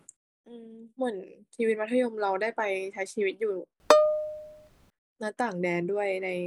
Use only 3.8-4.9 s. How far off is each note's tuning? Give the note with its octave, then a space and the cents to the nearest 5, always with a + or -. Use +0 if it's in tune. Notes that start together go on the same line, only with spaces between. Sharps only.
D#5 -35